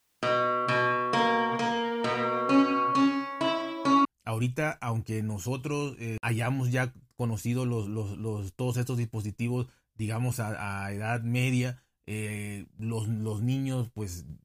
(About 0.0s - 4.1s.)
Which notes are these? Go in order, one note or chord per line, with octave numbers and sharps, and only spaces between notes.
B2
B2
A#3
A#3
B2
C#4
C#4
E4
C#4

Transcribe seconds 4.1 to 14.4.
Ahorita, aunque nosotros hayamos ya conocido los, los, todos estos dispositivos, digamos, a, edad media, eh, los, los niños, pues,